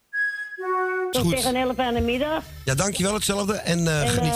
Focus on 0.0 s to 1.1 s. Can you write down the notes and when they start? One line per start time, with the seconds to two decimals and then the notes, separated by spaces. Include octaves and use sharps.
0.14 G#6
0.58 F#4